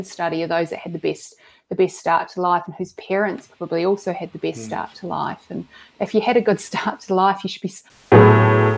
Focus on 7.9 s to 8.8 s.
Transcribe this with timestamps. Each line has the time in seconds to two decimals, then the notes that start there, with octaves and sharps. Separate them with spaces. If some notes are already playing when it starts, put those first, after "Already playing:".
8.12 A2 F#3 B3 G#4 A4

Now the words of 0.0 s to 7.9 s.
study are those that had the best the best start to life and whose parents probably also had the best mm. start to life. And if you had a good start to life, you should be.